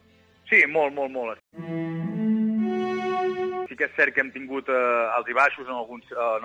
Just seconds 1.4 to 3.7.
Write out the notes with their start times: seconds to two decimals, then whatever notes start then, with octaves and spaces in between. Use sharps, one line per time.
1.58 E3
2.08 A3
2.62 F#4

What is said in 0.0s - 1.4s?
Sí, molt, molt, molt.